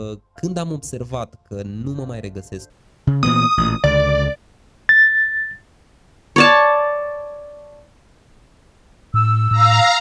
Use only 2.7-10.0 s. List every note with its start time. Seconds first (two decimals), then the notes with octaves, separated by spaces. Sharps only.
3.07 C#3
3.23 A#2 E3 B3 D#6
3.57 A1 A#2
3.84 C#2 D3 D5
4.89 A6
6.36 C#5 D5 A5
9.14 A2 E6
9.51 A2 F5 A#5